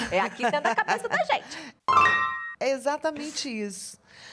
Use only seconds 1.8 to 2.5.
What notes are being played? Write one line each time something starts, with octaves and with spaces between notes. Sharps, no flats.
C6 D6 E6 A#6 E7